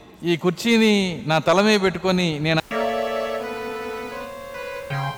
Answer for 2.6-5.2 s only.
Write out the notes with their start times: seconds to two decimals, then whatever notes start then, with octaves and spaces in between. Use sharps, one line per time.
2.71 A#3 A4 C#5 D5 E5
3.40 B3 B4
4.11 C5 C#5
4.54 B4
4.90 C#3 G5 C6